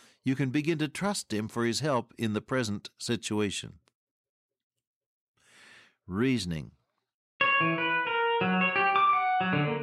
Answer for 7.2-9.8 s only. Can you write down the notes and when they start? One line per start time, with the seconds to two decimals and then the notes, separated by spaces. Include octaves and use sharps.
7.41 C#5
7.61 E3
7.78 B4
8.07 A#4
8.41 F#3
8.61 C#5
8.76 G4
8.96 D6
9.13 F#5
9.41 F#3
9.53 D3
9.67 A#3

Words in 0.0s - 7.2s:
you can begin to trust Him for His help in the present situation. Reasoning.